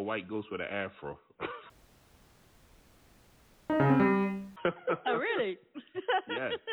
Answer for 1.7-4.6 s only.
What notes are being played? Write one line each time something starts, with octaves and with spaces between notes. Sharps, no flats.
D#4
C#3
C4
G3